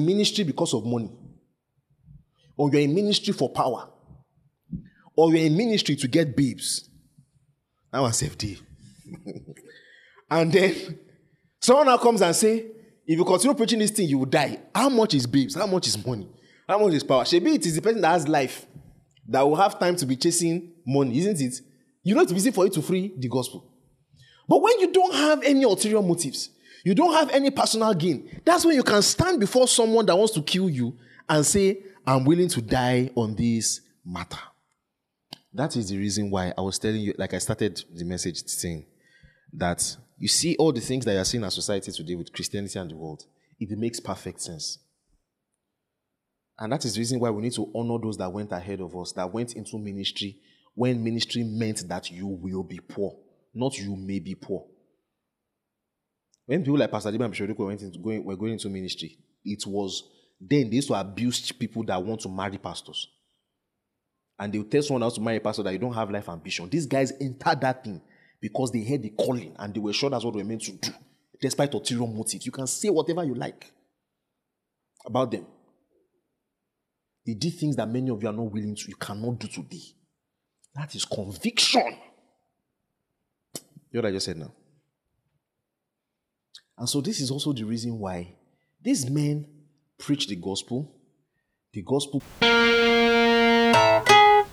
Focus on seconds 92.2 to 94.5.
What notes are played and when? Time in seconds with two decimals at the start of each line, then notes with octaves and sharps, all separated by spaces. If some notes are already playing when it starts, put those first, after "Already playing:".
92.42 A#3
93.73 A2 E5 A#5
94.06 G#4 B4